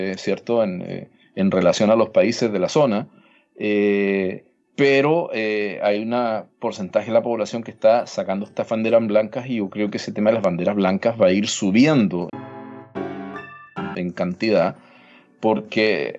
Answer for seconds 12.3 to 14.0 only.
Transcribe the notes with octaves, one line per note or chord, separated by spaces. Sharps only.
A2 C3 G#5
G2 C#3 C#4 E4 F#4 G4
D6 A6 E7
G#1 F2 G3 G5 E6 F6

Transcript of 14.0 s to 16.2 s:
en cantidad porque